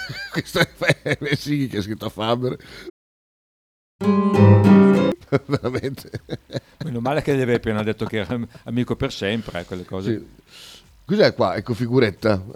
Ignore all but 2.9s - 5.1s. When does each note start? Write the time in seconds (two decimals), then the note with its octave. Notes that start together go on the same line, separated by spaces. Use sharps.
4.01 G3 G#3
4.34 G#2 E3 G3 G4
4.64 C#3 G3 A#3 D#4 F#4 G4
4.93 E3 C#4 C5